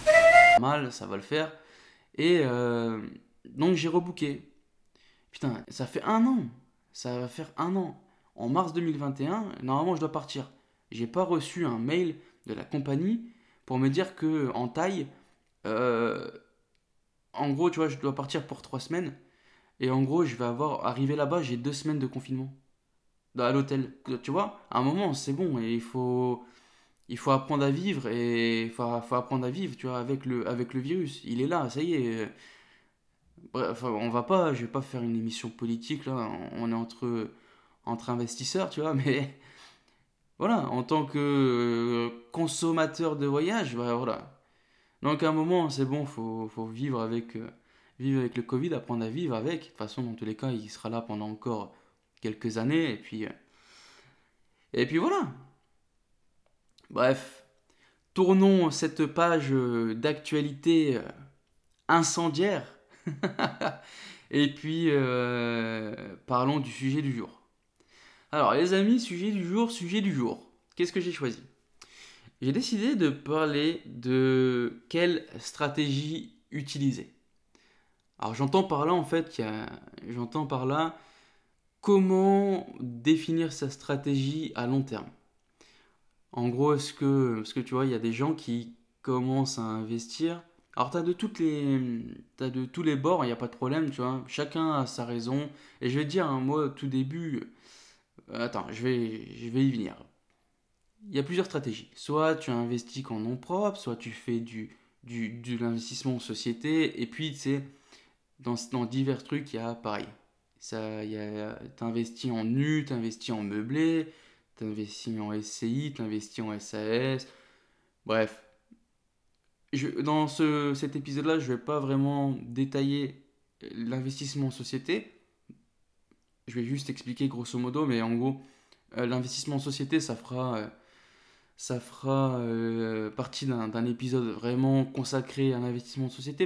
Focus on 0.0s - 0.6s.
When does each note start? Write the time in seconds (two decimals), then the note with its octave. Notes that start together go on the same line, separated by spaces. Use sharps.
0.07 D#5
0.13 E5
0.31 F5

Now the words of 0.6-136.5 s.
mal, ça va le faire. Et euh, donc j'ai rebooké. Putain, ça fait un an. Ça va faire un an en mars 2021, normalement je dois partir. J'ai pas reçu un mail de la compagnie pour me dire que en taille, euh, en gros, tu vois, je dois partir pour trois semaines. Et en gros, je vais avoir, arrivé là-bas, j'ai deux semaines de confinement. À l'hôtel. Tu vois, à un moment, c'est bon. Et il faut, il faut apprendre à vivre. Et il faut, apprendre à vivre, tu vois, avec le, avec le virus. Il est là, ça y est. Bref, on va pas, je vais pas faire une émission politique là. On est entre entre investisseurs, tu vois, mais voilà, en tant que euh, consommateur de voyage, bah, voilà. Donc à un moment, c'est bon, faut, faut vivre avec, euh, vivre avec le Covid, apprendre à vivre avec. De toute façon, dans tous les cas, il sera là pendant encore quelques années, et puis, euh, et puis voilà. Bref, tournons cette page d'actualité incendiaire. et puis, parlons du sujet du jour. Alors les amis, sujet du jour, sujet du jour. Qu'est-ce que j'ai choisi? J'ai décidé de parler de quelle stratégie utiliser. Alors j'entends par là en fait, j'entends par là comment définir sa stratégie à long terme. En gros, est-ce que, parce que tu vois, il y a des gens qui commencent à investir. Alors tu as de toutes les, as de tous les bords, il n'y a pas de problème, tu vois. Chacun a sa raison. Et je vais te dire, hein, moi, tout début, Attends, je vais, je vais y venir. il y a plusieurs stratégies. Soit tu investis qu'en nom propre, soit tu fais du, du, de l'investissement en société, et puis tu sais, dans, dans divers trucs, il y a pareil. Ça, y a, t'investis en nu, t'investis en meublé, t'investis en SCI, t'investis en SAS. Bref. Dans ce, cet épisode-là, je vais pas vraiment détailler l'investissement en société. Je vais juste expliquer grosso modo, mais en gros, euh, l'investissement en société, ça fera, euh, ça fera euh, partie d'un épisode vraiment consacré à l'investissement en société,